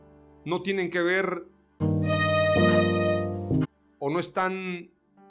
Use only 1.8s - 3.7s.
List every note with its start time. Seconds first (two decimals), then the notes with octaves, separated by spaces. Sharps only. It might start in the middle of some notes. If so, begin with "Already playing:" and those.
Already playing: G2 D#3 A#3
2.09 D#5
2.55 G2 F3 A#3 F4
3.51 C3 D#3